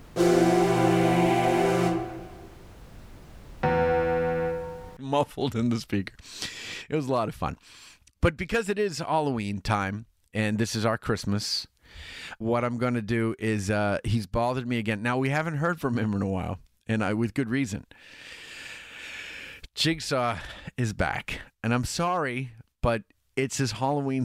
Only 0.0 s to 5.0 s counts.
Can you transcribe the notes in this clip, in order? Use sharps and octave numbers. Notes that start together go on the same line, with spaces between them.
B2 F3 E4 F4 G4 F#5
E2